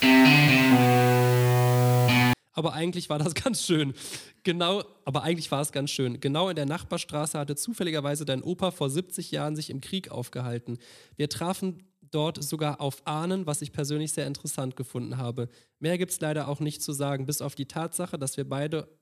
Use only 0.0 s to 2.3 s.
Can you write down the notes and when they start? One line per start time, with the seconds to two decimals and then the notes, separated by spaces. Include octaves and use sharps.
0.04 C3
0.25 D3
0.49 C3
0.72 B2
2.09 B2